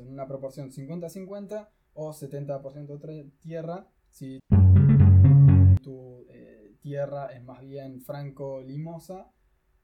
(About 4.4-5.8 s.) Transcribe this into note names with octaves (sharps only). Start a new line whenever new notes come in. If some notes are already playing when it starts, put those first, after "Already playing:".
F#2 G#3
C#3 G3
A3
F#2 G#3
C#3 C4
F#2 C#4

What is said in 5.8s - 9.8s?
tu eh, tierra es más bien franco-limosa